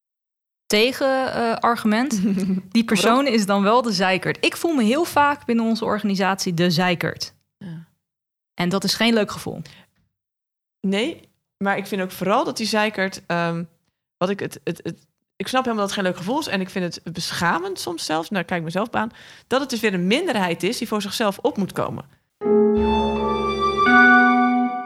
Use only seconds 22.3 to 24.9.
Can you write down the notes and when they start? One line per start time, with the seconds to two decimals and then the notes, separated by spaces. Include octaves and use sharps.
22.41 A3 G#4
22.77 C#2 A5
23.18 G4 D6
23.86 B3 F#5